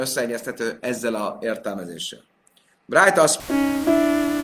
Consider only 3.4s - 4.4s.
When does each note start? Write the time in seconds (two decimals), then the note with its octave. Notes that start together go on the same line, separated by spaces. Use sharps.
3.50 C#4 D#4
3.86 D4 E4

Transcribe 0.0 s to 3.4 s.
összeegyeztető ezzel a értelmezéssel. Brájta azt